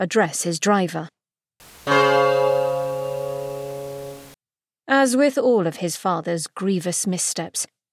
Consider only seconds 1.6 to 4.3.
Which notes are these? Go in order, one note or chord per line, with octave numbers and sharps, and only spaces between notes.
C#3 C5